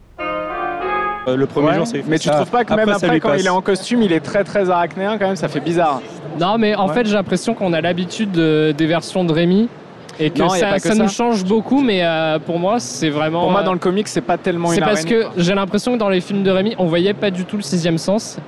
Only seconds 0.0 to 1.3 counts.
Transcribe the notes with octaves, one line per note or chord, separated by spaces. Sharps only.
G#2 F3 D#4 F4
G2 D3 F#3 F4 G4
A2 F3 F#4 G#4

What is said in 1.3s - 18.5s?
euh, Le premier Ouais, jour, c'est mais tu ça. trouves pas que même après, quand passe. il est en costume, il est très très arachnéen quand même, ça fait bizarre. Non, mais en Ouais. fait, j'ai l'impression qu'on a l'habitude de- des versions de Rémi. Et que Non, ça, pas que ça ça. nous change beaucoup, mais euh, pour moi, c'est vraiment. Pour moi, euh, dans le comic, c'est pas tellement une C'est parce araignée, que j'ai l'impression que dans les films de Rémi, on voyait pas du tout le sixième sens.